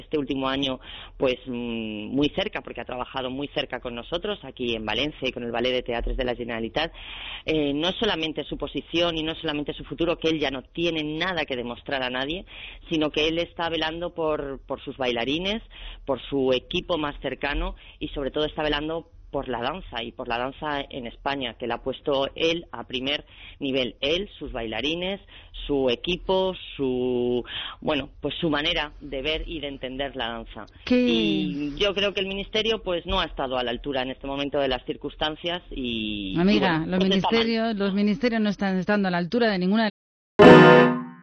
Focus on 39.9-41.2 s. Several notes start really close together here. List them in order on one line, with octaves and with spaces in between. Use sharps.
G#3 F3 B3 D#3 F#3